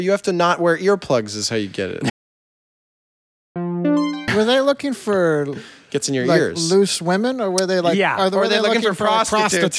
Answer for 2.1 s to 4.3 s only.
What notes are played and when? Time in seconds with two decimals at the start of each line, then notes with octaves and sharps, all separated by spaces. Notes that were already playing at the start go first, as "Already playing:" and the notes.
3.56 F3
3.85 D4
3.97 C6
4.13 G5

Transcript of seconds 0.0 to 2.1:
You have to not wear earplugs. Is how you get it.